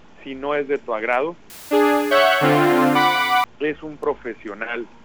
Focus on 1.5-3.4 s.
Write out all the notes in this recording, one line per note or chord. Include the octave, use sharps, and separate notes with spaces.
D4 G#4
C#5 E5 F#5 C#6 F#6 G6
D3 C4 F4
F#5 B5 D6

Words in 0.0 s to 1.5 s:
si no es de tu agrado,